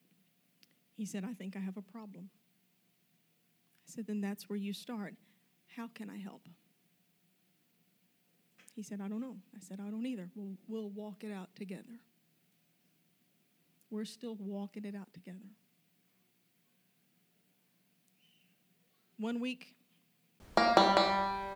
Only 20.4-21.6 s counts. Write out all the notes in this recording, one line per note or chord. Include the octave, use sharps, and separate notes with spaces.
A#3
G3
G3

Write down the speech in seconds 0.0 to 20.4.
He said, I think I have a problem. I said, then that's where you start. How can I help? He said, I don't know. I said, I don't either. We'll, we'll walk it out together. We're still walking it out together. One week,